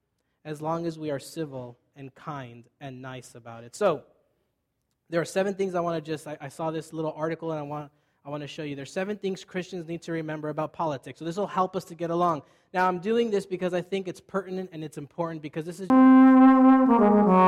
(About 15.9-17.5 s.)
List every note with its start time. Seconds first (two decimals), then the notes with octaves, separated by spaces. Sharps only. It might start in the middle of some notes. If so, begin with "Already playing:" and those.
Already playing: C4
16.87 A#3
17.00 G#3
17.12 G#3
17.25 F#3